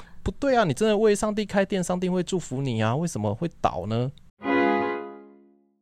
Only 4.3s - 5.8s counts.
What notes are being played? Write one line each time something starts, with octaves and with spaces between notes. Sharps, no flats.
G#3 C#4 F4 G#4 B4